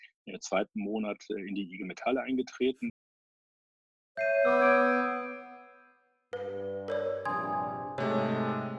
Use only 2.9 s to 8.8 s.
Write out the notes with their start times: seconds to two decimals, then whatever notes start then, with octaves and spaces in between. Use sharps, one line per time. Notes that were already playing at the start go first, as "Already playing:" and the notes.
4.17 C#5 E5 G6 C7 D#7
4.45 B3 B4 D6 E6
4.59 G6 G#6 D7
6.33 G2 B4
6.88 A#4 C#5 D5
7.25 A#1 G2 C3 G#5 C6 D#6 G#6
7.98 G#2 C3 G#3 A3 C4 C#5